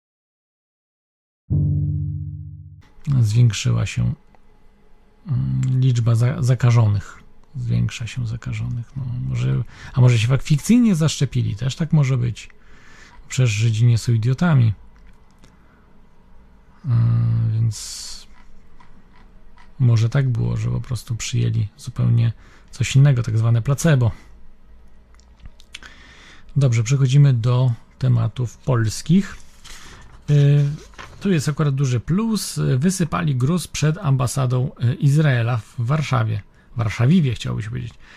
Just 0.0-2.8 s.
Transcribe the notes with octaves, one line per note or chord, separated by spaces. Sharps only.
E2 G2 D3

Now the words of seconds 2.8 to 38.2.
zwiększyła się mm, liczba zakażonych. Zwiększa się zakażonych. No, może, a może się fikcyjnie zaszczepili? Też tak może być. Przecież Żydzi nie są idiotami. Yy, więc może tak było, że po prostu przyjęli zupełnie coś innego, tak zwane placebo. Dobrze, przechodzimy do tematów polskich. Y, tu jest akurat duży plus. Wysypali gruz przed ambasadą y, Izraela w Warszawie. Warszawiwie chciałbyś powiedzieć.